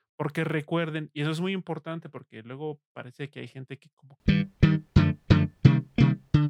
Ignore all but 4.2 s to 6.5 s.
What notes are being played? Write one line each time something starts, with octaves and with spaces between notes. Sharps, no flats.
G2 D#3 G3
G2 D#3 G3
F#2 D3 F3 A3
F#2 D3 F3 A3
C3 D#3 G3 A#3
C3 D#3 G3 A#3
D3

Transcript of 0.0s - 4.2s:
Porque recuerden, y eso es muy importante porque luego parece que hay gente que como